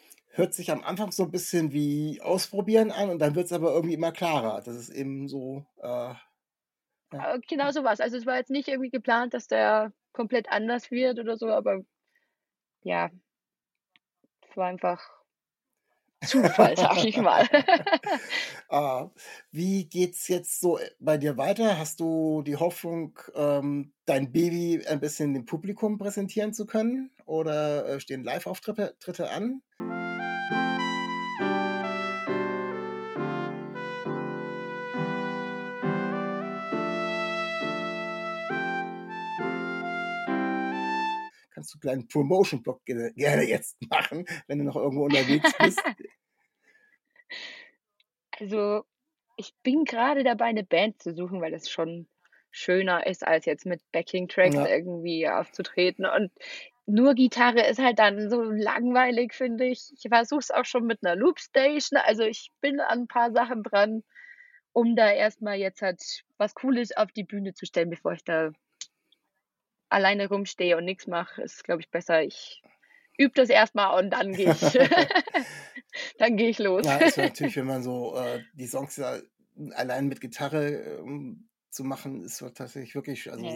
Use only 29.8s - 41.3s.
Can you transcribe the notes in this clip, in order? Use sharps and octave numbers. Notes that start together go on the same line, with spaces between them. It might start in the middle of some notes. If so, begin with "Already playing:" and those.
Already playing: F3 A3 C4
F5
G5
F3 A3 C4 G5
B5
B5
B2 G3 D4 G4 G5
E5
B2 G3 D4 G4 C5
A4
D3 F3 A3 C4 F4 G4
B4
D3 F3 A3 C4 G4 B4
E3 G3 B3
E3 G3 B3 C5
D5
E5
F3 A3 D4
F3 A3 D4
F3 A3 C4 G4 G5
A5
F3 A3 C4 G4 F5
F5
G3 C4 E4 G5
A5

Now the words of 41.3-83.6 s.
Kannst du einen kleinen Promotion-Blog gerne jetzt machen, wenn du noch irgendwo unterwegs bist? Also, ich bin gerade dabei, eine Band zu suchen, weil das schon schöner ist, als jetzt mit Backing-Tracks ja. irgendwie aufzutreten. Und nur Gitarre ist halt dann so langweilig, finde ich. Ich versuche es auch schon mit einer Loopstation. Also ich bin an ein paar Sachen dran, um da erstmal jetzt halt was Cooles auf die Bühne zu stellen, bevor ich da alleine rumstehe und nichts mache. Ist, glaube ich, besser. Ich übe das erstmal und dann gehe ich, dann gehe ich los. Ja, ist natürlich, wenn man so äh, die Songs ja allein mit Gitarre ähm, zu machen, ist tatsächlich wirklich, also ja.